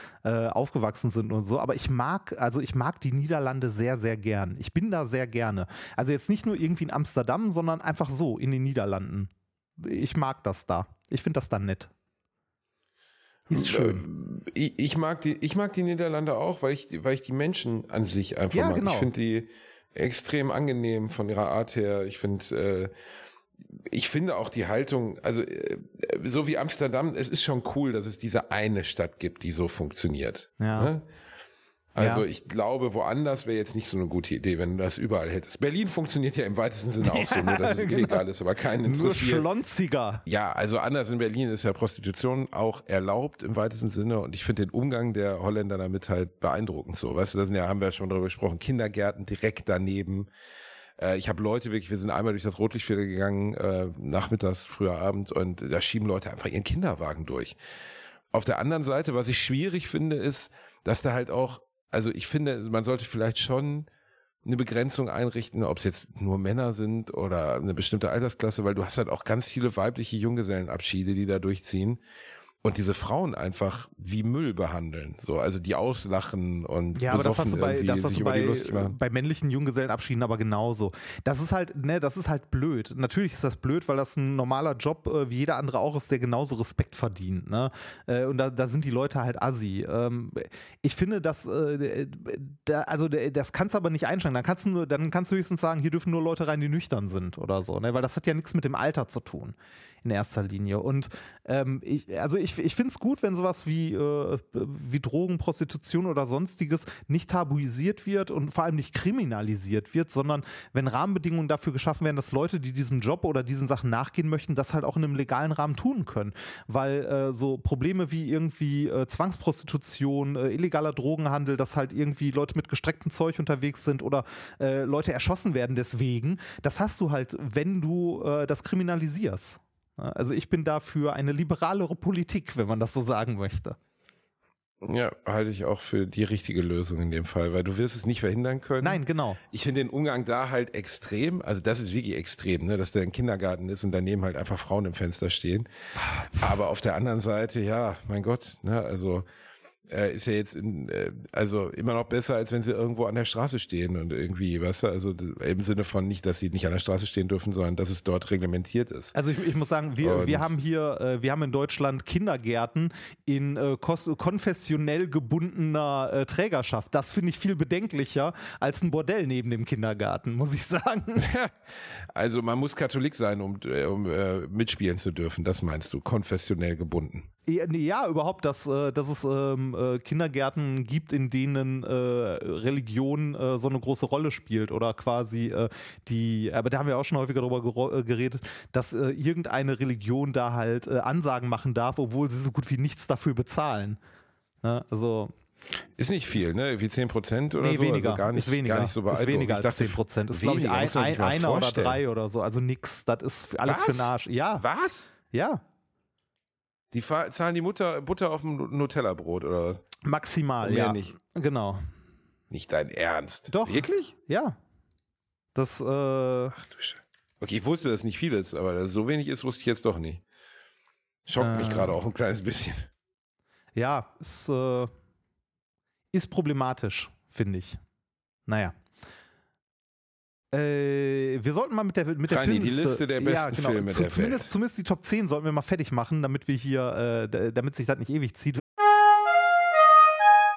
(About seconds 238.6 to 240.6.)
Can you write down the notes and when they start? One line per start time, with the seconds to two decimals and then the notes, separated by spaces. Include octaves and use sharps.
238.79 G#4
239.26 F5
239.73 D#5
240.20 G#5